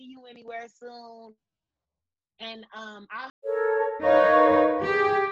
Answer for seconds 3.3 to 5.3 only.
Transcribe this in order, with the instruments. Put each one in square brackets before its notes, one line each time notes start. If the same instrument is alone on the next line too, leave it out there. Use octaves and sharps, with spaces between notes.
[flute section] A4 A#4 C#5
[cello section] D#4 A#4 B4 [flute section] C#5 F5 C#6
[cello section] G4 [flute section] G#4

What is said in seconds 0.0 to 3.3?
you anywhere soon? And um, I'll